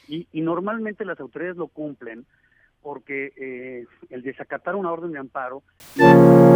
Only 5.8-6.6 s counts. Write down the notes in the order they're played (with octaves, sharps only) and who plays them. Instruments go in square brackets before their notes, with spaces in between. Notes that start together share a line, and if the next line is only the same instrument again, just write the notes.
[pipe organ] C#3 F3 A#3 C#4 A5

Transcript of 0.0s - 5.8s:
Y, y normalmente las autoridades lo cumplen porque eh, el desacatar una orden de amparo